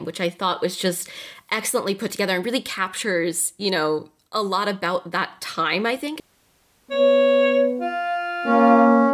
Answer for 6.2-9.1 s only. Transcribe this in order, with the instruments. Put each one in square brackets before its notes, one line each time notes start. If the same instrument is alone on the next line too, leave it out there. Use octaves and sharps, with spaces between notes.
[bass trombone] B3 [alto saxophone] C#5
[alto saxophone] F4
[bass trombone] A#3 [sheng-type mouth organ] C#4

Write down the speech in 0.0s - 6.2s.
which I thought was just excellently put together and really captures, you know, a lot about that time, I think,